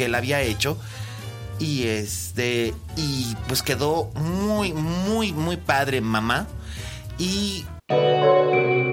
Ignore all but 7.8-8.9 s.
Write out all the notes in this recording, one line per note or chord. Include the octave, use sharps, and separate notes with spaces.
D3 F#4 B4 D#5
A4 C#5 C6
C3 G4 A#4 D7